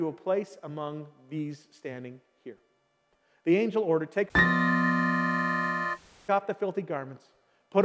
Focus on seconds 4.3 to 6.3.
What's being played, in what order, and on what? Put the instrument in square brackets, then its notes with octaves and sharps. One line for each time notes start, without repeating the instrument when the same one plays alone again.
[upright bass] F3 B3 [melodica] F4 D5 D#5 [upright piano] A6 A#6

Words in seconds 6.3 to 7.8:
off the filthy garments, put